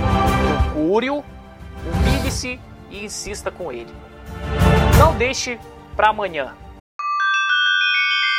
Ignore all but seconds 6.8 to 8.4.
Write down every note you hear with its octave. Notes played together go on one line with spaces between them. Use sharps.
D6
G6
E7
F#6
G6
D#7
C#7
G7
C7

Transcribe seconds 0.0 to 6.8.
procure-o, humilhe-se e insista com ele. Não deixe para amanhã,